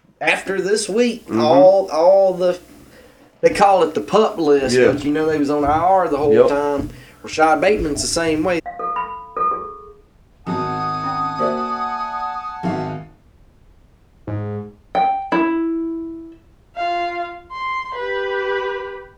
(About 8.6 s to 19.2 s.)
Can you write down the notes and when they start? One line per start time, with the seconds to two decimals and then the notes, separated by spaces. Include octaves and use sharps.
8.66 F5
8.79 A4
8.96 B5
9.37 A4
9.51 G#4
10.47 G#1 B3 C4 F#4 F#5 G#5 A5 D#6
11.04 C#4 G5
11.38 A#3 F#4 A#4 C5 D5 E5
12.63 G#1 B3 D#4 F#4 E5 F5
14.27 G#2
14.95 G5
15.32 E4
16.76 F4 F5
17.52 C6
17.95 G4 B4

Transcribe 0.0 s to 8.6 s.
after this week. Mm-hmm. All all the they call it the pup list, Yeah. but you know they was on IR the whole Yep. time. Rashod Bateman's the same way.